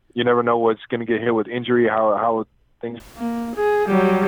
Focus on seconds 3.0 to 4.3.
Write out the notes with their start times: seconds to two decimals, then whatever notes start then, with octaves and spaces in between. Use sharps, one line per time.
3.17 A#3
3.55 G#4
3.88 F#3 G3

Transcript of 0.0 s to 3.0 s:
you never know what's going to get hit with injury, how how things